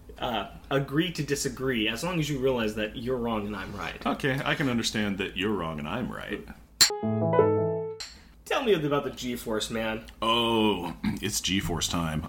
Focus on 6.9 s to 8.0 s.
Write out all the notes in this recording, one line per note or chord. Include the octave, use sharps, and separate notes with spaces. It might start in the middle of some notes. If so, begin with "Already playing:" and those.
Already playing: G#4
A2
E3
B4
G#2 A4
E3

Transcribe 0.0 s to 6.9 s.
uh, agree to disagree as long as you realize that you're wrong and I'm right. Okay, I can understand that you're wrong and I'm right.